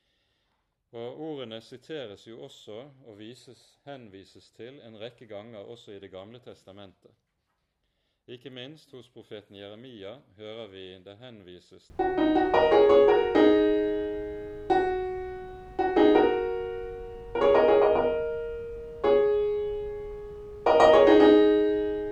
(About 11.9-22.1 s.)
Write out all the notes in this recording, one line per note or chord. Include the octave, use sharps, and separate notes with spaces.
F#4
D#4
F#4
A#4 D#5
G#4 C#5
G#4 C#5
F#4 A#4
D#4 G#4
F#4
F#4
D#4 G#4
F#4 A#4
A#4
G#4 C#5
A#4 D#5
G#4 C#5
A#4 D#5
A#4 D#5
G#4 C#5
A#4 D#5
A#4 D#5
G#4 C#5
D#4 G#4
D#4 G#4